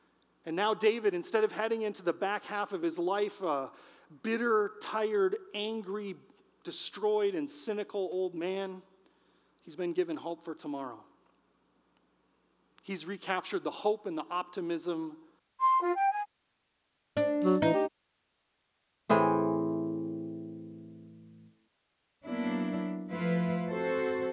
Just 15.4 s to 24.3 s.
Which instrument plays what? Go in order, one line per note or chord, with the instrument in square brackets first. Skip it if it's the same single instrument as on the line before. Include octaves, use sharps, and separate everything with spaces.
[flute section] C6
F4
G5
G#5
[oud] D4
[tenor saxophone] F#3
[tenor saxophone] E3 [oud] D#4
[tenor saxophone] G4
[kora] A2 E3 C4 G#4
[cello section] F#3 A#3 B3 D4 E4
F3 A3 E4 F4 B4
C4 F#4 A4 C5